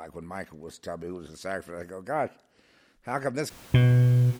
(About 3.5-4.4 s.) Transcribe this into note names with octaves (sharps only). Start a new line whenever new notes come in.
B2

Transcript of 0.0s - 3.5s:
like when Michael was telling me who was the sacrifice, I go, gosh, how come this